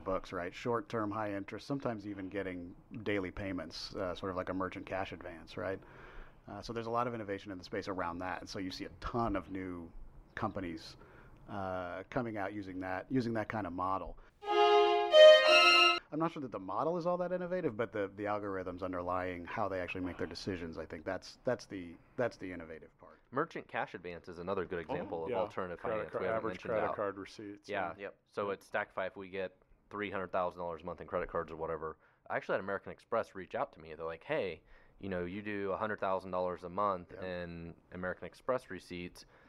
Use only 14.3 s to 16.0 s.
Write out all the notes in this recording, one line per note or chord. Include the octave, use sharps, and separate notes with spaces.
F4 G#4
C5 D#5
F4 E6 F6